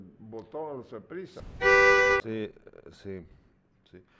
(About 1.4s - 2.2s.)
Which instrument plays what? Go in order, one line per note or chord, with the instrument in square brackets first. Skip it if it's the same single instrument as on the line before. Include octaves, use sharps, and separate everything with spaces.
[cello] G4 B4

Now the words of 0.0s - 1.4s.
votó a los prisa.